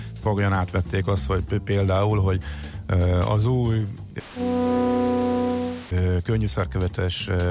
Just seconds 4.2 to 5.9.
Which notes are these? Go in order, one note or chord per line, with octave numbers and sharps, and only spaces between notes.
F#2 B3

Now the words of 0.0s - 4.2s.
szolgáljan átvették azt, hogy például, hogy az új